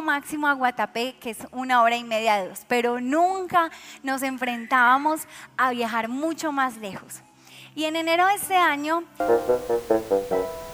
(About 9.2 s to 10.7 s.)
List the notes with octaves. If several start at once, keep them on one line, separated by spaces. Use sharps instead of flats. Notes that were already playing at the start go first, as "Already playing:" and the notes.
Already playing: D#4 G4 C5 F5
A#2
B2
A#2
A2
G2
F#2 B4 E5 G5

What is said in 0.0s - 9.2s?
máximo a Guatapé, que es una hora y media, dos, pero nunca nos enfrentábamos a viajar mucho más lejos. Y en enero de este año,